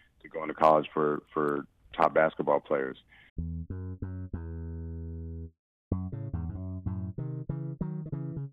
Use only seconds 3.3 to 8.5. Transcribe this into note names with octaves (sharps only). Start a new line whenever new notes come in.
E2
F#2
F#2
E2
F#2
A2 C#3
E2 G#2
G#2
F#2
F#2 A2
C3 D#3
C#3 E3
D#3 F#3
D#3
C#3 E3
C#3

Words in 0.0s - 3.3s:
to going to college for for top basketball players.